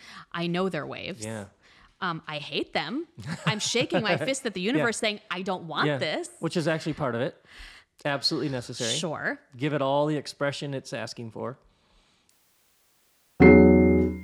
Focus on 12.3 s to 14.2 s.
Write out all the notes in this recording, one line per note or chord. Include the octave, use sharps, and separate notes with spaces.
E2 F#3 C#4 D#4 G#4 C7